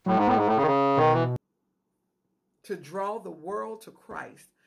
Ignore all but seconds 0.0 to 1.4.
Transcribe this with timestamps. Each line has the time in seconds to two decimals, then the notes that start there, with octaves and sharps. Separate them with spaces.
0.06 A2 F#3
0.17 G#2 G#3
0.27 A2 B3
0.37 G#2 G#3
0.47 A2 A3
0.56 C#3
0.62 D#3
0.67 C#3
0.97 B2 D#3
1.13 E3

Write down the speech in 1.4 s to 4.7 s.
to draw the world to Christ.